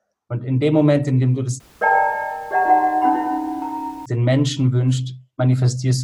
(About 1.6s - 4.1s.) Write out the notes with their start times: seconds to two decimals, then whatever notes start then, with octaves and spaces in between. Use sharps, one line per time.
1.81 A#4 D5 D#5 G5 A5 A#5
2.51 G4 D5 D#5 F#5 A#5
2.65 D#4 F#4 F#5
3.02 C#4 D#4 F#5 B5
3.15 E4
3.62 A#5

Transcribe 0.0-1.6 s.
Und in dem Moment, in dem du das